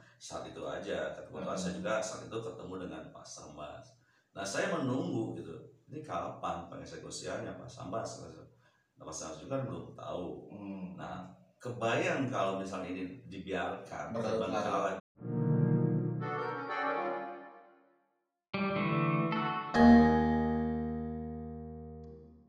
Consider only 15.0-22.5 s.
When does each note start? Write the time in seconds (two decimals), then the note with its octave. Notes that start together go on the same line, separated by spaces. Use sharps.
15.19 B2 D3 D#3 F3 F#3 A#3
16.21 B3 D4 F#4 A4
16.37 A#4 G6
16.55 C#4
16.69 F#4 G#4 A4 D5 G5
16.83 D#3 C#4
16.96 G3 F4
18.54 G3
18.76 D3 E3 A3
19.32 F#4 A4
19.74 D#2 D#5 G#5